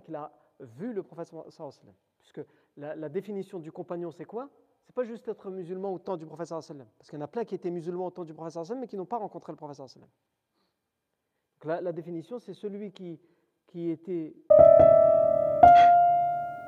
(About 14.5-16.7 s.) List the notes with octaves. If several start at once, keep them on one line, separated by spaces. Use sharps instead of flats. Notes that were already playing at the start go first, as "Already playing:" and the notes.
Already playing: D5 D#5
E5
E5
F5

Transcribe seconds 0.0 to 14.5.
et qu'il a vu le prophète sallam. Puisque la, définition du compagnon, c'est quoi? C'est pas juste être musulman au temps du prophète sallam. Parce qu'il y en a plein qui étaient musulmans au temps du prophète sallam, mais qui n'ont pas rencontré le prophète sallam. Donc la, la définition, c'est celui qui, était